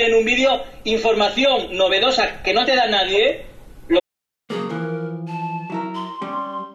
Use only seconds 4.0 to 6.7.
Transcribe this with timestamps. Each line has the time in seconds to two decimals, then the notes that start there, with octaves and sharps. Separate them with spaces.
4.50 C#3 F#3 A#3 G#4
4.69 E3 F3 A#4
5.28 A5
5.70 F#3 E4 A#4
5.95 C6
6.22 G3 C#4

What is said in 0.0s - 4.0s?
en un vídeo. Información novedosa que no te da nadie, lo